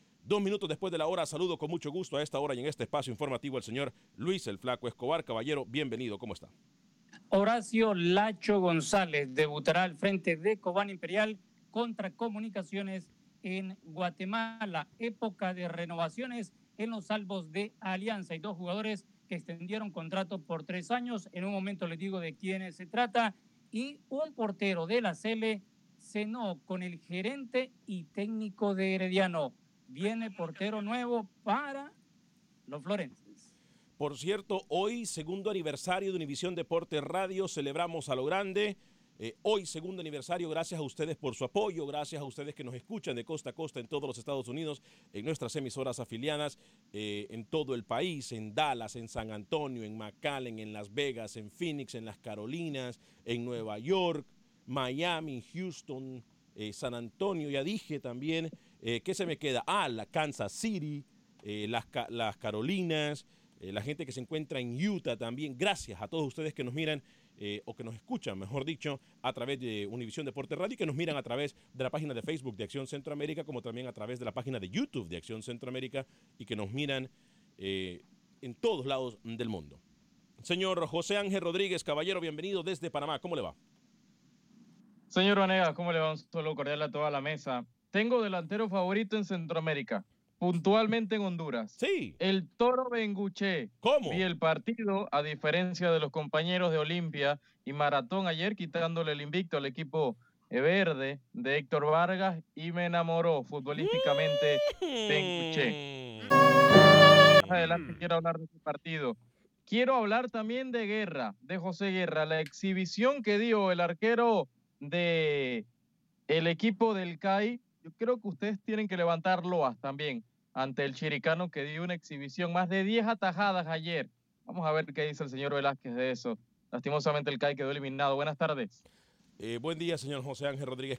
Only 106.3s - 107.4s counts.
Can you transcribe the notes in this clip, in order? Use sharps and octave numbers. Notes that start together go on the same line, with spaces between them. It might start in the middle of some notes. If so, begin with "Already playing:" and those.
Already playing: C3 D#3 G3 B3 C#5
G#2 D#3 F#3 D5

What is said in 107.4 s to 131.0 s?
Más adelante quiero hablar de este partido. Quiero hablar también de Guerra, de José Guerra, la exhibición que dio el arquero de el equipo del CAI. Yo creo que ustedes tienen que levantar loas también ante el Chiricano que dio una exhibición, más de 10 atajadas ayer. Vamos a ver qué dice el señor Velázquez de eso. Lastimosamente el CAI quedó eliminado. Buenas tardes. Eh, buen día, señor José Ángel Rodríguez.